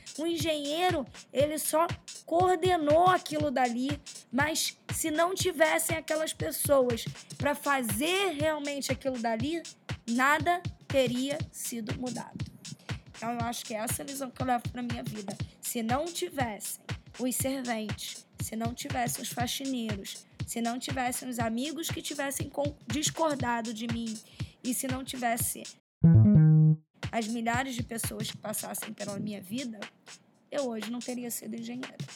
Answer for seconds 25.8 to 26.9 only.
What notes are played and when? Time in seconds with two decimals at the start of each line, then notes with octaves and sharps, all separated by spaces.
26.04 E3
26.14 A2
26.24 G#3
26.35 D#3